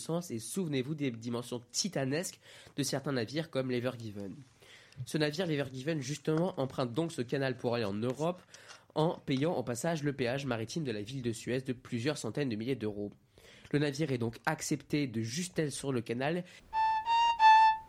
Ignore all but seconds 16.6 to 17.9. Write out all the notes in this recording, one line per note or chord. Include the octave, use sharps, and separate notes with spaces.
A5
A#5
A5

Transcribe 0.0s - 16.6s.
sens et souvenez-vous des dimensions titanesques de certains navires comme l'Evergiven. Ce navire, l'Evergiven, justement, emprunte donc ce canal pour aller en Europe en payant au passage le péage maritime de la ville de Suez de plusieurs centaines de milliers d'euros. Le navire est donc accepté de justesse sur le canal,